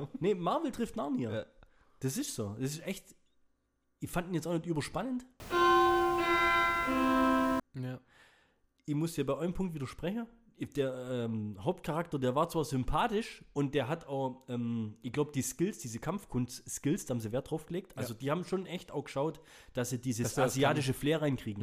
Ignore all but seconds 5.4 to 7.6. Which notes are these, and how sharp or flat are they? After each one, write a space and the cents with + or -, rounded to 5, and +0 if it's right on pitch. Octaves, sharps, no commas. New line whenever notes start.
F4 +0 G5 -45
F4 -45 G5 +0
C4 +0 E4 +0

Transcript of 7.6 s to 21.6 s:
Ja. Ich muss dir bei einem Punkt widersprechen. Der ähm, Hauptcharakter, der war zwar sympathisch und der hat auch, ähm, ich glaube, die Skills, diese Kampfkunst-Skills, da haben sie Wert drauf gelegt. Also die haben schon echt auch geschaut, dass sie dieses das asiatische Flair reinkriegen.